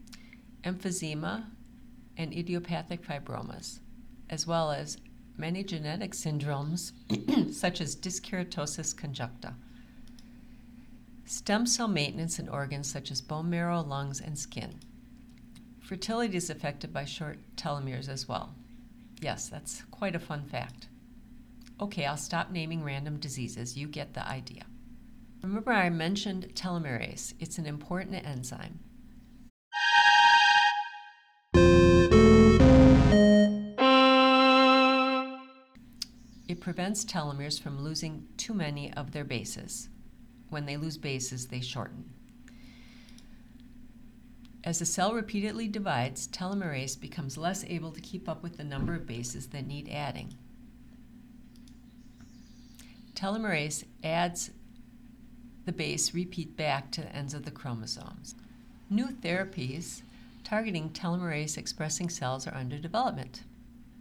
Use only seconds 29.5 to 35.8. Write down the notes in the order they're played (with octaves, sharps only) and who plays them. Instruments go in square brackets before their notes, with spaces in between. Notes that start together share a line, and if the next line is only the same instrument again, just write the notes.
[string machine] G#5 A#5 G6
[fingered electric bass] D#1 F2 [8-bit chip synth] F4 C5
[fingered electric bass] E1 G#3 [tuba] A3 [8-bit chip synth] F#4 A4
[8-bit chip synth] B1 E2 C#3 [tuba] C4
[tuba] G#3 [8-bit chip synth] D#5
[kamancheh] C4 E6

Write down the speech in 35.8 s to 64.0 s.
It prevents telomeres from losing too many of their bases. When they lose bases, they shorten. As the cell repeatedly divides, telomerase becomes less able to keep up with the number of bases that need adding telomerase adds the base repeat back to the ends of the chromosomes. New therapies targeting telomerase expressing cells are under development.